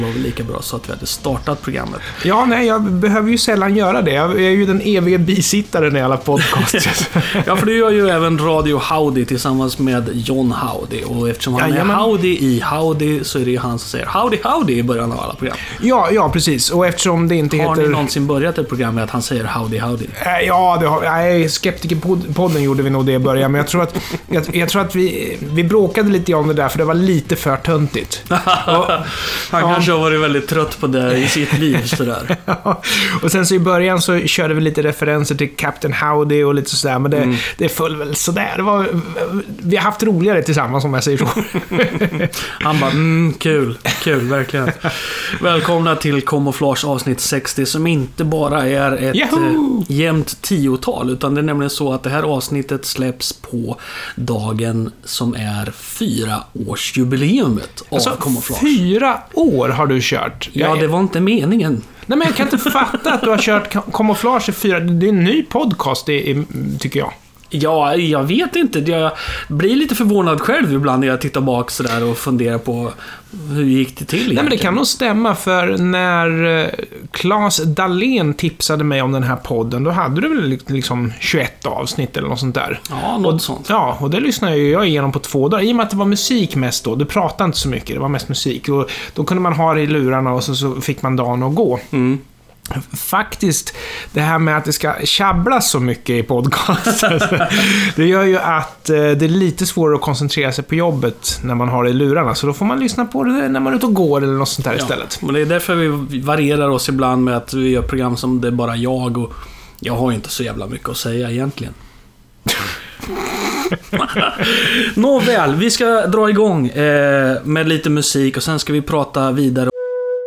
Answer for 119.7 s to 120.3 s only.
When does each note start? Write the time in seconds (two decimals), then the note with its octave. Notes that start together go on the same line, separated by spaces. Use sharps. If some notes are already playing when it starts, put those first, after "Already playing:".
119.73 B4